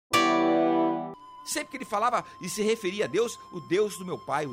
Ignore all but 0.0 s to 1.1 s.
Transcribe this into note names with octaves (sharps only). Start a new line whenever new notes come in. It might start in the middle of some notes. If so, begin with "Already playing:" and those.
E3 G3 B3 E4 G4 C#5 D5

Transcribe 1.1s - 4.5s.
Sempre que ele falava e se referia a Deus, o Deus do meu pai, o